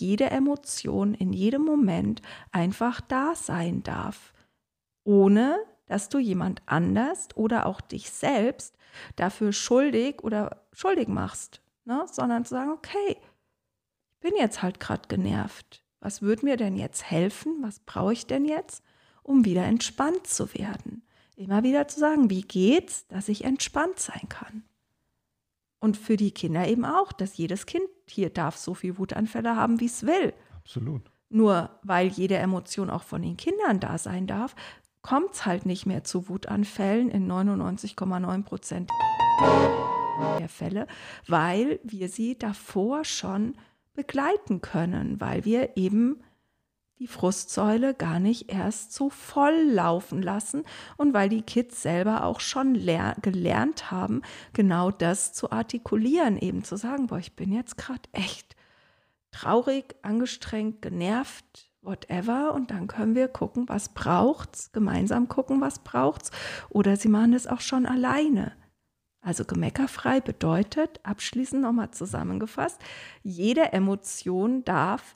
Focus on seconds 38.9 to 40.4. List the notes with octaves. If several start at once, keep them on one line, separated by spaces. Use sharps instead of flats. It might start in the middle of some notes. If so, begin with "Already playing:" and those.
Already playing: A#5
A5
A#5
F2 C3 D#3 G#3 C#4 B5
C3 D#3 G#3 C#4